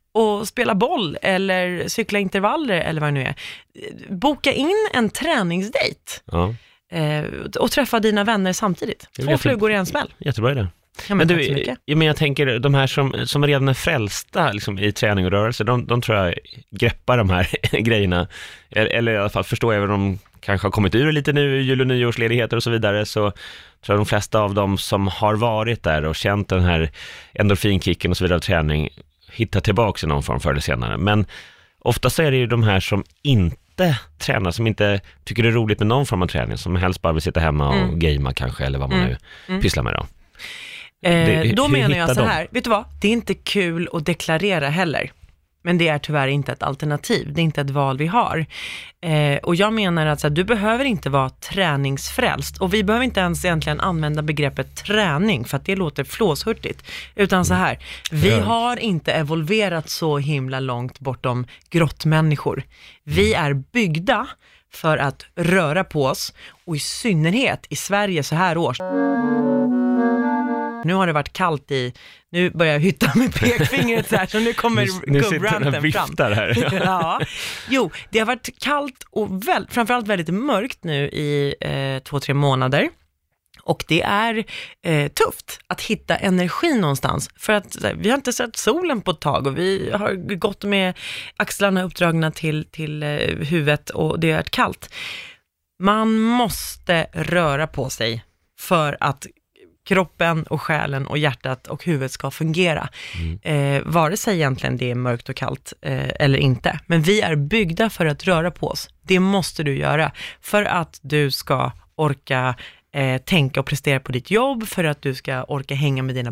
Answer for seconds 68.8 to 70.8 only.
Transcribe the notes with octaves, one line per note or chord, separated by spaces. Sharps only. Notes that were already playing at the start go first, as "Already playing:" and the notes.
Already playing: F#3
A#3 C#4
D3 B3
F#3
F#3
A#3
D4
A#3